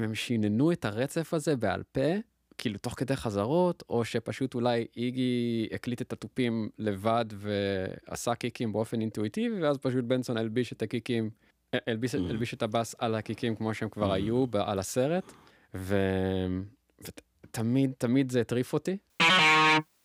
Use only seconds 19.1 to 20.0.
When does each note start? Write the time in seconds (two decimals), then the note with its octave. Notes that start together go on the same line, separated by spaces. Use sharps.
19.21 E3
19.30 F#3
19.39 D#3